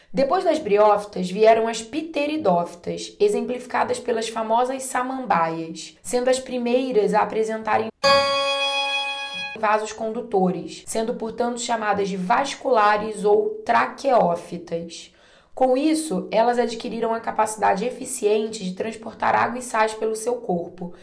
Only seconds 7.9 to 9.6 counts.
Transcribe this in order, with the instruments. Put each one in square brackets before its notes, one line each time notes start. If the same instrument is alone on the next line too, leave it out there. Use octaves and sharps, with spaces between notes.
[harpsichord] C#4 [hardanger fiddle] G#5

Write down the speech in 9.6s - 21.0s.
vasos condutores, sendo portanto chamadas de vasculares ou traqueófitas. Com isso, elas adquiriram a capacidade eficiente de transportar água e sais pelo seu corpo,